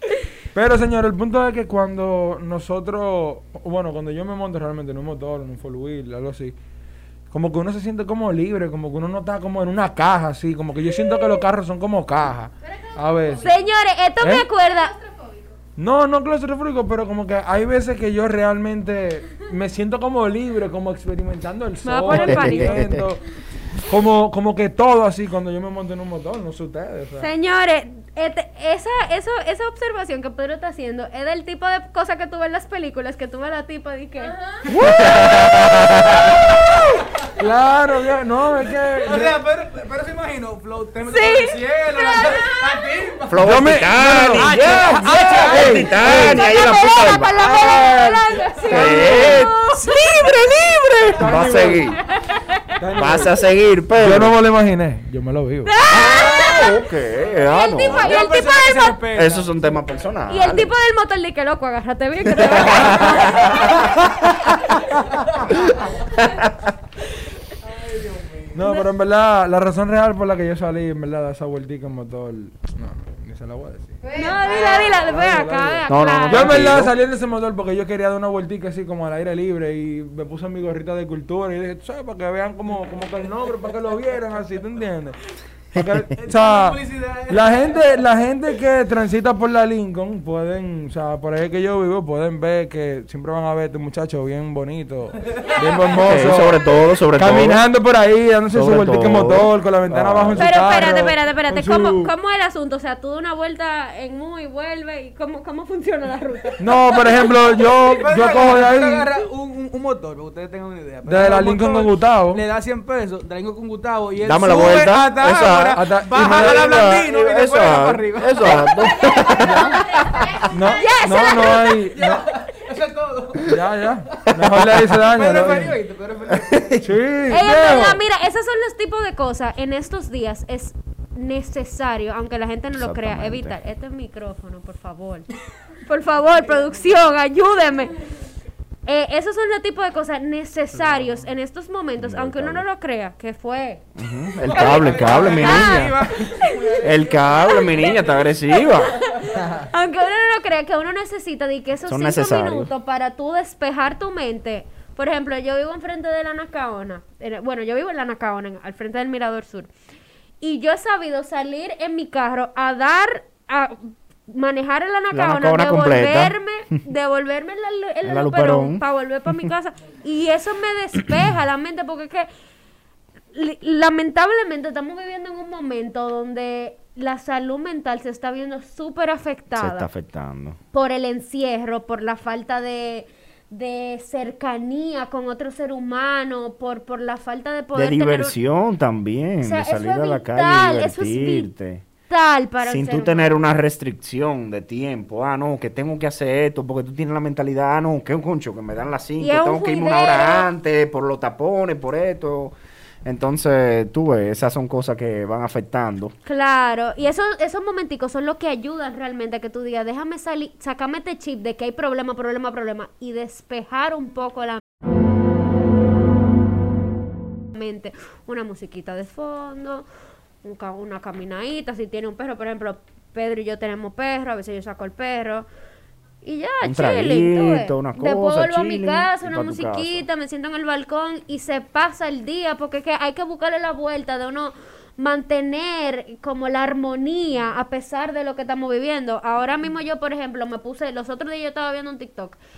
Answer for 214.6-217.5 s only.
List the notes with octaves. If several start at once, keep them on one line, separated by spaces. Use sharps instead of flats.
G1 D#2 F3 A3 B3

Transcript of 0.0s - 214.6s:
Pero señor, el punto es que cuando nosotros, bueno, cuando yo me monto realmente en un motor, en un four wheel, algo así, como que uno se siente como libre, como que uno no está como en una caja así, como que yo siento que los carros son como cajas. A veces. Señores, esto me ¿Eh? acuerda. No, no claustrofóbico, pero como que hay veces que yo realmente me siento como libre, como experimentando el sol, el como, como que todo así cuando yo me monto en un motor, no sé ustedes. o sea. Señores, esa, eso, esa observación que Pedro está haciendo es del tipo de cosas que tú ves en las películas, que tú ves a la tipa y que... Claro, ya, no, es que... O sea, pero, pero se imagino, Flow, te metes Sí, el cielo, la. Flow Yo me- Titanic, no, no, ya, H, ya, H, el H, Titanic, ahí la puta del bar. ¡Libre, libre! Va a seguir. Vas a seguir, pero. Yo no me lo imaginé, yo me lo vivo. Ah, ok. ah, el no. tipo, y el tipo del respeta. Esos son temas personales. y el tipo del motor de que loco, agárrate bien que te No, pero en verdad, la razón real por la que yo salí, en verdad, de esa vueltica en motor, no, no, ni se la voy a decir. No, dila, dila, ven acá, acá. No, no, no, Yo en verdad salí de ese motor porque yo quería dar una vueltica así como al aire libre y me puse mi gorrita de cultura y dije, sabes, para que vean como, como que el nombre, para que lo vieran así, ¿tú entiendes? Porque, o sea, la gente, la gente que transita por la Lincoln pueden, o sea, por ahí que yo vivo, pueden ver que siempre van a ver a este muchacho bien bonito, bien hermoso. Sí, sobre todo, sobre todo. Caminando por ahí, dándose su vueltica motor, con la ventana Ah. abajo en su Pero carro. espérate, espérate, espérate. su- ¿Cómo, ¿Cómo es el asunto? O sea, tú das una vuelta en muy vuelve y cómo, cómo funciona la ruta. No, por ejemplo, yo, yo cojo de ahí. agarra un, motor, para que ustedes tengan una idea. De la Lincoln motor, con Gustavo. Le da 100 pesos, de la Lincoln con Gustavo y él Dame la vuelta, hasta ahora, hasta- baja a la Blandino y después le da para arriba. exacto. No, no, no hay. no. Eso es todo. Ya, ya. Mejor le dice daño. Pedro ¿viste? Pedro Ferio. Sí, mira, esos son los tipos de cosas. En estos días es necesario, aunque la gente no lo crea, evitar. Este es micrófono, por favor. Por favor, producción, ayúdeme. Eh, esos son los tipos de cosas necesarios en estos momentos, aunque uno no lo crea, que fue. El cable, el cable, mi niña. El cable, mi niña, está agresiva. Aunque uno no lo crea, que uno necesita de que esos Son cinco necesarios. minutos para tú despejar tu mente. Por ejemplo, yo vivo enfrente de la Nacaona. en- Bueno, yo vivo en la Nacaona, al frente del Mirador Sur. Y yo he sabido salir en mi carro a dar, a manejar en la Nacaona, Nacaona completa. devolverme, devolverme la Luperón Luperón. para volver para mi casa. Y eso me despeja la mente porque es que lamentablemente estamos viviendo en un momento donde la salud mental se está viendo súper Se afectada está afectando. por el encierro, por la falta de, de cercanía con otro ser humano, por, por la falta de poder De tener diversión también, O sea, de salir a la calle y eso es para Sin tú tener una restricción de tiempo. Ah, no, que tengo que hacer esto, porque tú tienes la mentalidad, ah, no, que un concho, que me dan las 5, Y es un tengo que irme una hora antes por los tapones, por esto. Entonces, tú ves, esas son cosas que van afectando. Claro, y esos, esos momenticos son los que ayudan realmente a que tú digas, déjame salir, sacame este chip de que hay problema, problema, problema, y despejar un poco la